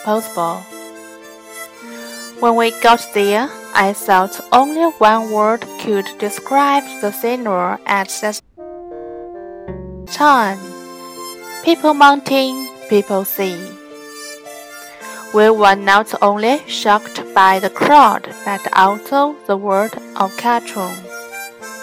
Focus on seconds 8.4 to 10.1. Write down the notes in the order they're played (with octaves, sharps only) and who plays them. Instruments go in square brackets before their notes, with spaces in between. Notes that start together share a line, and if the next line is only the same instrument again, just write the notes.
[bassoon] D#4 [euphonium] F4
[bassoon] D#3
G3
[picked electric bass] C#2 F#3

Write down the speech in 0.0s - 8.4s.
possible. When we got there, I thought only one word could describe the scenery at that